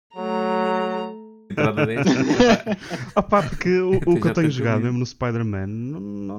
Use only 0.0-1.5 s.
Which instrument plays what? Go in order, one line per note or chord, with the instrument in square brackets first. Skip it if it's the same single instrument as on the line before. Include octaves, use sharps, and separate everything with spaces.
[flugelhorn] F#3 [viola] A3 A#5